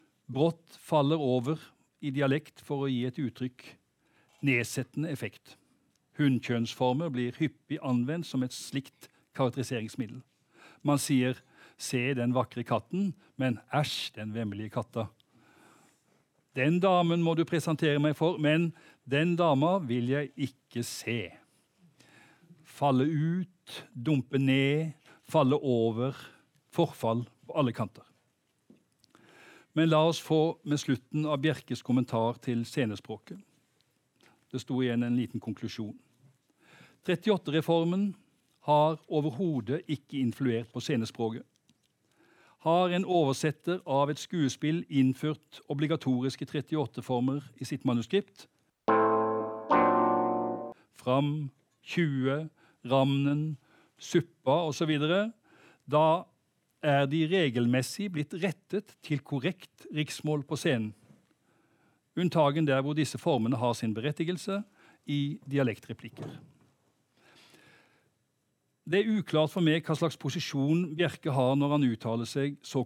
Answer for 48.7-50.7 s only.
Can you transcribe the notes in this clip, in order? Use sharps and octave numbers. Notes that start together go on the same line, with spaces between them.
A2 A3 C4 E4
A#2 F#3 C4 D4 D#4